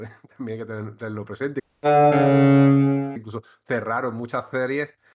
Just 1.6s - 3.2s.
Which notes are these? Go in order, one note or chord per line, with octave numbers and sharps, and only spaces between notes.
D3
D3
C#3